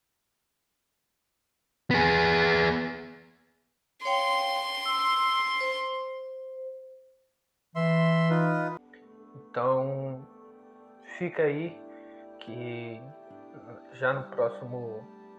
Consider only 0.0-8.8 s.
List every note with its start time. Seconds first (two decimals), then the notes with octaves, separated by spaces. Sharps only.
1.91 B3 G#4
4.05 C#5 F5 G5 C6
4.85 E6
5.61 C5
7.76 E3 E5 C6
8.30 D#4 F4 B4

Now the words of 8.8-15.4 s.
Então, fica aí que já no próximo